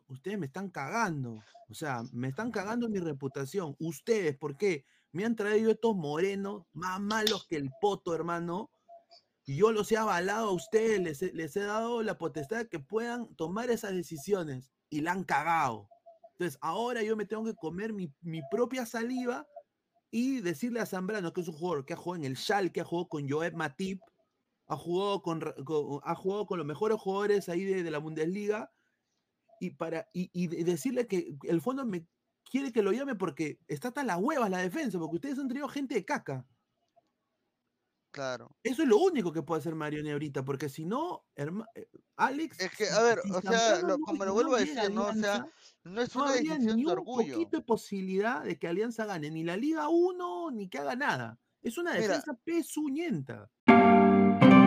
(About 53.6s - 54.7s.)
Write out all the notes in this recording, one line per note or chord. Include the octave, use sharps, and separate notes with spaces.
G2 G3 A#3 F5
C3 G3 C4 C5
D5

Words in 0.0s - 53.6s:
Ustedes me están cagando. O sea, me están cagando mi reputación. Ustedes, ¿por qué? Me han traído estos morenos más malos que el poto, hermano. Yo los he avalado a ustedes, les he, dado la potestad de que puedan tomar esas decisiones y la han cagado. Entonces, ahora yo me tengo que comer mi, propia saliva y decirle a Zambrano, que es un jugador que ha jugado en el Schalke, que ha jugado con Joep Matip, ha jugado con, ha jugado con los mejores jugadores ahí de, la Bundesliga, y, para, y, y de- decirle que el fondo me quiere que lo llame porque está tan la hueva la defensa, porque ustedes han traído gente de caca. Claro. Eso es lo único que puede hacer Marioni ahorita, porque si no, eh, Alex. Es que, a ver, si o sea, lo- no- como lo no vuelvo a llega decir, ¿no? O sea, no es no una habría decisión ni de un orgullo. poquito de posibilidad de que Alianza gane ni la Liga 1 ni que haga nada. Es una Mira, defensa pesuñenta.